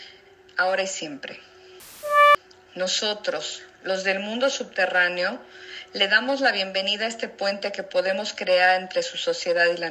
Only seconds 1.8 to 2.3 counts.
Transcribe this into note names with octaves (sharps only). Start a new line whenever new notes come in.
D5